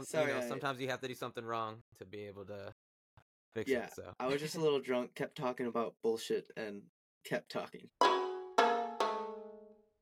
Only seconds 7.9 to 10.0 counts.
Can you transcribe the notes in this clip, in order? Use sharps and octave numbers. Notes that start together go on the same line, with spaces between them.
F#4 G#4 B5
A#3 G#4 A4
G#3 A3